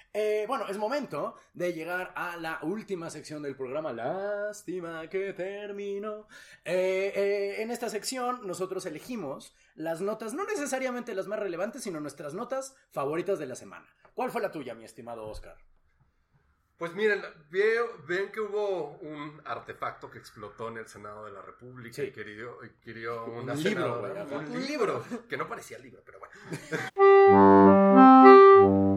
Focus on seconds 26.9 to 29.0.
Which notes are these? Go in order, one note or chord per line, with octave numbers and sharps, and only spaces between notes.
G4
G2
G3
C4
G4
G2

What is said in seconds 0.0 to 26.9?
Eh, bueno, es momento de llegar a la última sección del programa. Lástima que terminó. Eh, eh, en esta sección nosotros elegimos las notas, no necesariamente las más relevantes, sino nuestras notas favoritas de la semana. ¿Cuál fue la tuya, mi estimado Oscar? Pues miren, veo, ven que hubo un artefacto que explotó en el Senado de la República Sí. y querido, una Un libro, senadora- un libro, que no parecía libro, pero bueno.